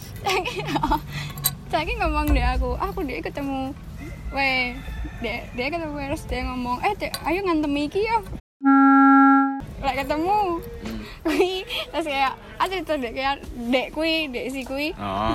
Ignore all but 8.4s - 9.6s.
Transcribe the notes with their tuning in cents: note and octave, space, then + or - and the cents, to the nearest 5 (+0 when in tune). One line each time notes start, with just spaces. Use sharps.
C#4 -25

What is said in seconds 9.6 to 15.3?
lek ketemu kui terus kayak aku cerita dek kayak dek kui dek si kui Oh.